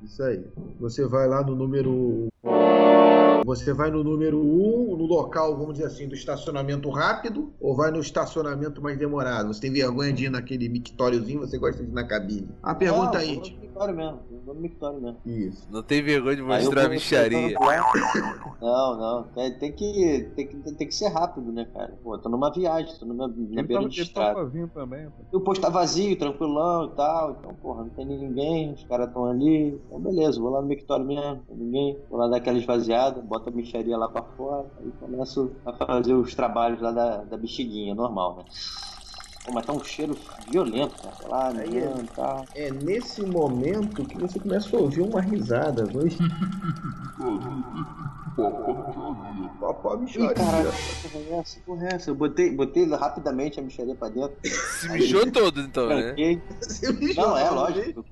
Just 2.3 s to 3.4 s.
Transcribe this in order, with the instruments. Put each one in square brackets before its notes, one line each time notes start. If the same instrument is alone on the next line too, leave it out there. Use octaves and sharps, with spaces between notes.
[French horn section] A#2 F#3 A3 D4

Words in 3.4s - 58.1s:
Você vai no número 1, um, no local, vamos dizer assim, do estacionamento rápido, ou vai no estacionamento mais demorado? Você tem vergonha de ir naquele mictóriozinho, você gosta de ir na cabine? A pergunta Não, aí, mictório mesmo. Eu vou no mictório mesmo. Isso. Não tem vergonha de mostrar a micharia. lá. Não, não. Tem, tem que, tem, que, tem que ser rápido, né, cara? Pô, tô numa viagem, tô numa, na beira de ele tá estrada. também. pô. E o posto tá vazio, tranquilão e tal. Então, porra, não tem ninguém, os caras estão ali. Então, beleza, vou lá no mictório mesmo, não tem ninguém. Vou lá dar aquela esvaziada, boto a micharia lá pra fora. Aí começo a fazer os trabalhos lá da, da bexiguinha, normal, né? Pô, mas tá um cheiro violento, cara. Tá Lá, Aí e tal. É nesse momento que você começa a ouvir uma risada. Dois... Ih, chora. caralho, que porra é essa? Que Porra é essa? Eu botei, botei rapidamente a micharia pra dentro. Se mijou todo, então, né? Você me Não, é lógico.